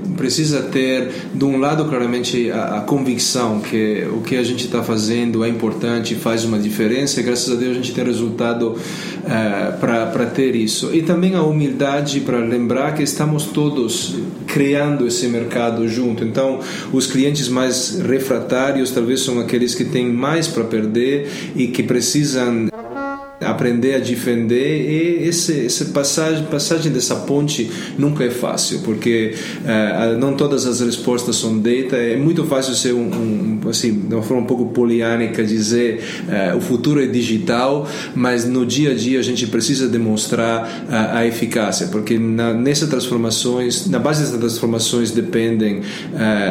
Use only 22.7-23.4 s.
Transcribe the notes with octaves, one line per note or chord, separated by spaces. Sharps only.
A3
A#3
A#2
B2
C#4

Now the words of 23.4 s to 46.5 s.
aprender a defender. E esse, essa passagem, passagem dessa ponte nunca é fácil, porque uh, não todas as respostas são dadas. É muito fácil ser um, um assim, de uma forma um pouco poliânica dizer uh, o futuro é digital, mas no dia a dia a gente precisa demonstrar uh, a eficácia, porque na, nessas transformações, na base dessas transformações dependem